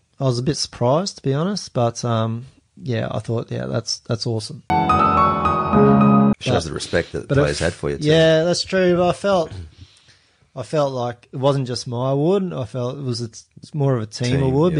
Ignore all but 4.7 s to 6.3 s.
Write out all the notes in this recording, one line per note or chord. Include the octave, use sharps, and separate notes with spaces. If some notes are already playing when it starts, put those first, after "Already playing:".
Already playing: F#2 E3 G#3 F#5 A5
D#6
E6
C#6
D#6
C#2 C#3 G#3 D#6
D#6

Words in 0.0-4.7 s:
I was a bit surprised to be honest, but um, yeah, I thought yeah, that's that's awesome.